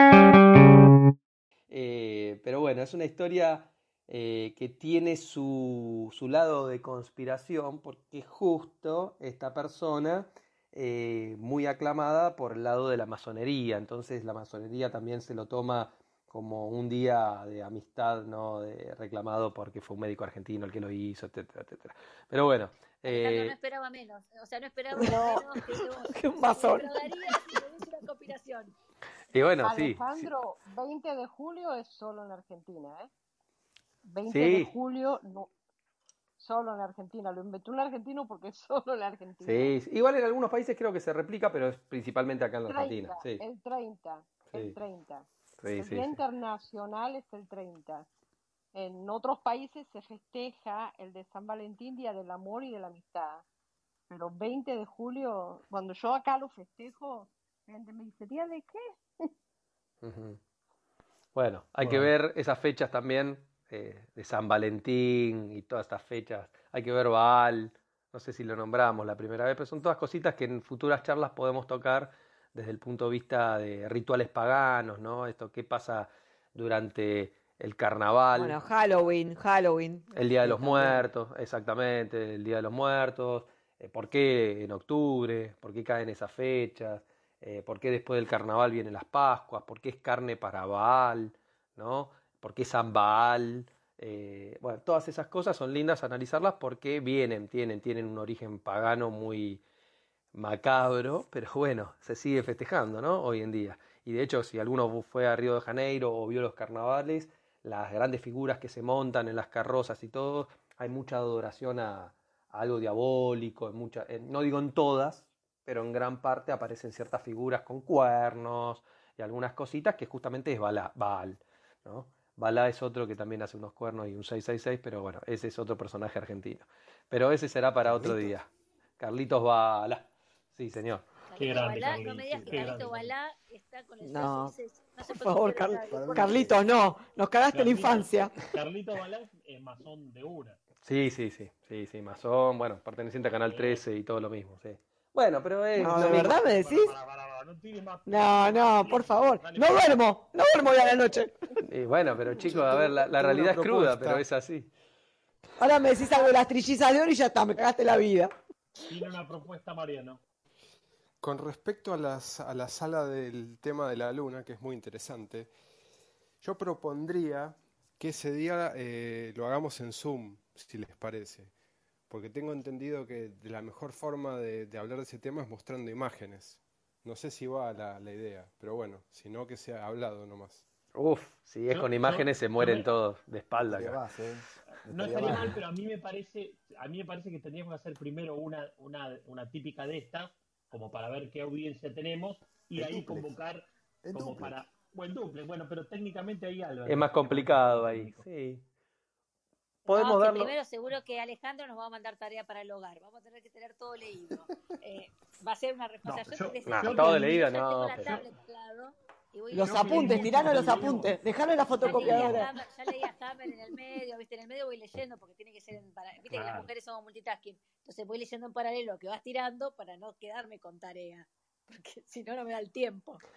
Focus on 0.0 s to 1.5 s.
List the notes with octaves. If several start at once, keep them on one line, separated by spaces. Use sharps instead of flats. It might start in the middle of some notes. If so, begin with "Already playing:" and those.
Already playing: C#4
G3
G3
C#3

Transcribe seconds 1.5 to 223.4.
Eh, pero bueno, es una historia eh, que tiene su, su, lado de conspiración porque justo esta persona, eh, muy aclamada por el lado de la masonería, entonces la masonería también se lo toma como un día de amistad, ¿no? De, reclamado porque fue un médico argentino el que lo hizo, etcétera, etcétera. Pero bueno. Eh... No esperaba menos, o sea, no esperaba menos que, un masón. una conspiración. Y bueno, Alejandro, sí. 20 de julio es solo en Argentina, ¿eh? 20 de julio, no, solo en Argentina. Lo inventó un argentino porque es solo en Argentina. Sí, igual en algunos países creo que se replica, pero es principalmente acá en la Argentina. Sí. El 30, el 30 el Día Internacional es el 30. En otros países se festeja el de San Valentín, Día del Amor y de la Amistad. Pero 20 de julio, cuando yo acá lo festejo, la gente me dice, ¿día de qué? Bueno, hay que ver esas fechas también eh, de San Valentín y todas estas fechas. Hay que ver Baal, no sé si lo nombramos la primera vez, pero son todas cositas que en futuras charlas podemos tocar desde el punto de vista de rituales paganos, ¿no? Esto qué pasa durante el carnaval. Bueno, Halloween, Halloween. El Día de los Muertos, exactamente, el Día de los Muertos. Eh, ¿Por qué en octubre? ¿Por qué caen esas fechas? Eh, ¿Por qué después del carnaval vienen las Pascuas? ¿Por qué es carne para Baal? ¿No? ¿Por qué San Baal? Eh, bueno, todas esas cosas son lindas analizarlas porque vienen, tienen, tienen un origen pagano muy, macabro, pero bueno, se sigue festejando, ¿no? Hoy en día. Y de hecho, si alguno fue a Río de Janeiro o vio los carnavales, las grandes figuras que se montan en las carrozas y todo, hay mucha adoración a, algo diabólico, mucha, no digo en todas, pero en gran parte aparecen ciertas figuras con cuernos y algunas cositas que justamente es Baal, ¿no? Balá es otro que también hace unos cuernos y un 666, pero bueno, ese es otro personaje argentino. Pero ese será para otro día. Carlitos Balá. Sí, señor. Qué grande, Balá, no me digas que Carlito Balá está con el no, no por favor, Carlitos, no, nos cagaste la infancia. Carlito Balá es masón de una. Sí, sí, sí, sí, sí, masón, bueno, perteneciente a Canal 13 y todo lo mismo, sí. Bueno, pero es... No, ¿de verdad me decís? no, no, por favor. No duermo, no duermo ya la noche. Y bueno, pero chicos, a ver, la, la realidad es cruda, pero es así. Ahora me decís algo de las trillizas de oro y ya está, me cagaste la vida. Tiene una propuesta, Mariano. Con respecto a, las, a la sala del tema de la luna, que es muy interesante, yo propondría que ese día eh, lo hagamos en Zoom, si les parece, porque tengo entendido que de la mejor forma de, hablar de ese tema es mostrando imágenes, No sé si va la, la idea, pero bueno, si no que sea hablado nomás. Uf, si es con imágenes se mueren todos de espalda. ¿eh? No estaría mal, pero a mí me parece, a mí me parece que tendríamos que hacer primero una, una, una típica de esta, como para ver qué audiencia tenemos, y ahí convocar como para. Buen duple, bueno, pero técnicamente ahí algo. Es más complicado ahí, sí. Podemos darlo... Primero seguro que Alejandro nos va a mandar tarea para el hogar. Vamos a tener que tener todo leído. Eh, va a ser una responsabilidad. No, todo leído, no. Los apuntes, tiranos los apuntes, dejalo en la fotocopiadora. Ya leía Hammer en el medio, ¿viste? En el medio voy leyendo porque tiene que ser en paralelo. Viste que las mujeres somos multitasking. Entonces voy leyendo en paralelo lo que vas tirando para no quedarme con tarea. Porque si no, no me da el tiempo.